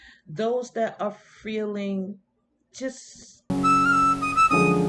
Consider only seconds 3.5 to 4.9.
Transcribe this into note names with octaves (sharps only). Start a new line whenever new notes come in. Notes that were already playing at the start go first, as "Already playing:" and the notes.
Already playing: F#2 C#3 F#3
E6
F6
E6
D#6
E6
F#2 D3 F3 G#3 D#6